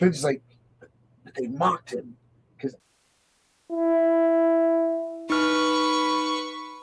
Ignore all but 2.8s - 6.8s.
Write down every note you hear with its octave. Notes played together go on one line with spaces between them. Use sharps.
E4
D#4 B4 C#6 F6